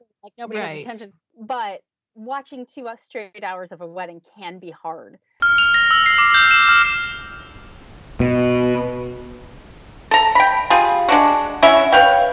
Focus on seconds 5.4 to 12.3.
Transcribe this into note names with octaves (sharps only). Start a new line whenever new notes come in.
F6
F7
A#6
E6
C7
D6
G6
E7
F6
B2
A4 A#5
G5 B5
G3 F4 G#4
G#3 D4 F#4
C#4 E4 F#4 E5
B4 C#5 F5 G5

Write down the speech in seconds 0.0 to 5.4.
like nobody Right. has attention, but watching two straight hours of a wedding can be hard.